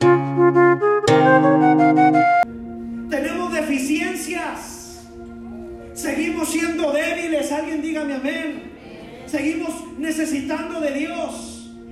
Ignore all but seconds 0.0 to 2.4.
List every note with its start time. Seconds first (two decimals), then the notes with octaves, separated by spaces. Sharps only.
0.01 C#3 F4
0.36 F4
0.54 F4
0.81 G#4
1.03 G#4
1.07 C3 D#3 A#4
1.25 C5
1.43 C#5
1.60 F#5
1.78 F5
1.96 F#5
2.13 F5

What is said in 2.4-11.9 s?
Tenemos deficiencias. Seguimos siendo débiles, alguien dígame amén. Seguimos necesitando de Dios.